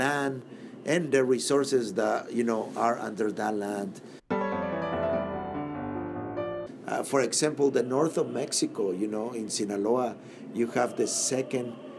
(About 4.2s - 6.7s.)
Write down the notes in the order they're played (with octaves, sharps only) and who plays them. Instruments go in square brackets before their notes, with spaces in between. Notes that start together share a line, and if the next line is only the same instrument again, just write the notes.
[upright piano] G3 A4
C#5
F2 C#5
D5
E3 C#5
D5
F1 E5
E5
G3 D5
D2
D3
G1
F3
A1
F3 D5